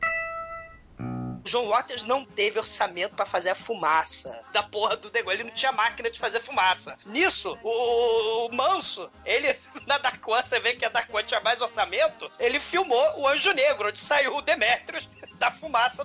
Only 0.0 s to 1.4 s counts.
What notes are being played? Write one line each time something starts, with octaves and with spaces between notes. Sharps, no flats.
E5
B1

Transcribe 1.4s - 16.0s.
John Waters não teve orçamento pra fazer a fumaça da porra do negócio. Ele não tinha máquina de fazer fumaça. Nisso, o, o Manso, ele, na Dark One, você vê que a Dark One tinha mais orçamento, ele filmou o Anjo Negro, onde saiu o Demetrius da fumaça